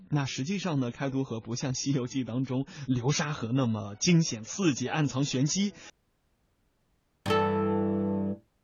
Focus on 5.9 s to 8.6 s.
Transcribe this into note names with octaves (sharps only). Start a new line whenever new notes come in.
G2 E3 A4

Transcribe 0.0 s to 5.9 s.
那实际上呢，开都河不像《西游记》当中流沙河那么惊险刺激、暗藏玄机，